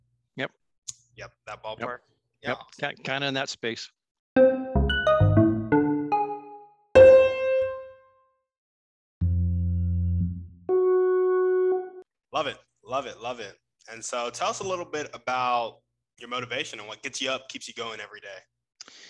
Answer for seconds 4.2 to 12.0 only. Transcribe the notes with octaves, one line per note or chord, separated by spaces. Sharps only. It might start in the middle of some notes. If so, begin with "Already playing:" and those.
C4
C#2
F#6
D#5
G#1
A2
D3
G#4
C5
F2
F#4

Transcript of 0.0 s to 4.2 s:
Yep. Yep. That ballpark. Yep. Yeah. Yep. Kind of in that space.